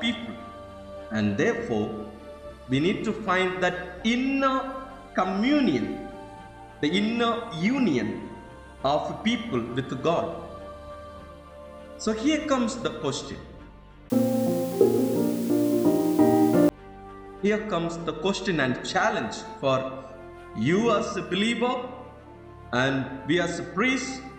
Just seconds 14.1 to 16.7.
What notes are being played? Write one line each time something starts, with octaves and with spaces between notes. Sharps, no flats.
A#2 C4
F3
G4
A#2 F4 G#4
C4
F3 A#3 D4
A#2 D4 F4
F4
F3 D#4 G4
A#2 D#4 G4
F3 D4 F4